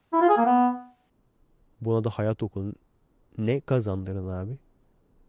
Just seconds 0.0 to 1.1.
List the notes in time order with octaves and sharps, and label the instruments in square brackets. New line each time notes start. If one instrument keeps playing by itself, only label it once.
[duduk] E4
F4
G#4
A#3
B3